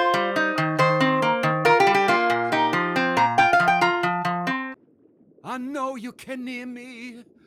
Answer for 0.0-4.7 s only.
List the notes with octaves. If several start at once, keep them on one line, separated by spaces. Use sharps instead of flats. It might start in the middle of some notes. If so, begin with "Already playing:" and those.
Already playing: F4 C5
G3
D#4
D#3
D#3 C5
C4
A#3
D#3
F4 A#4
G4
G3
G4
A#3 F4
A#2
D#4 G4
F3
C4
A#2 A#5
F4 G5
F5
F3
G5
F4 A#5
F3
F3
C4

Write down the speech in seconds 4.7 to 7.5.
I know you can hear me,